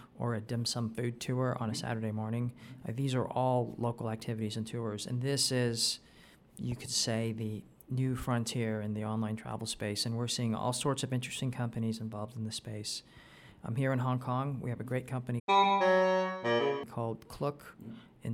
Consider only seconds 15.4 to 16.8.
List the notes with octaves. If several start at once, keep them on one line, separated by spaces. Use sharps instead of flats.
G3
G3
F#3
A#2
C#3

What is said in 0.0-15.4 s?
or a dim sum food tour on a Saturday morning. Uh, these are all local activities and tours. And this is, you could say, the new frontier in the online travel space. And we're seeing all sorts of interesting companies involved in the space. Um, here in Hong Kong, we have a great company